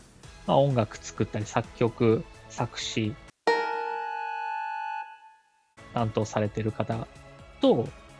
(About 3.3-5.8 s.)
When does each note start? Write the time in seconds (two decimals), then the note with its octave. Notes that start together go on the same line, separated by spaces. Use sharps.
3.47 A#4 G#5 A5 F#6